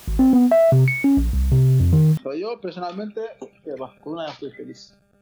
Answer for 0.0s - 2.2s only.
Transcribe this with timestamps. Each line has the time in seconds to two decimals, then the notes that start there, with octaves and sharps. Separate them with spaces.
0.08 G#1
0.19 C4
0.33 B3
0.52 E5
0.72 C3
0.88 C#7
1.04 C#4
1.17 A#1
1.33 C2
1.52 C3
1.80 F2
1.93 D#3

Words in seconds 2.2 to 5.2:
Pero yo personalmente, que va, con una ya estoy feliz.